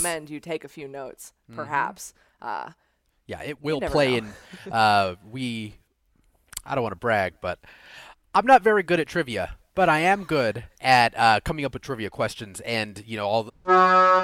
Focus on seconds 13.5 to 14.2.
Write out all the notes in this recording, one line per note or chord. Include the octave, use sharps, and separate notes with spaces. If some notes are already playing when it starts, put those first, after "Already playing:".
F#3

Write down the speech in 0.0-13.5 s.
recommend you take a few notes, perhaps. Uh, Yeah, it will play know. in. Uh, we, I don't want to brag, but I'm not very good at trivia. but I am good at uh, coming up with trivia questions and you know all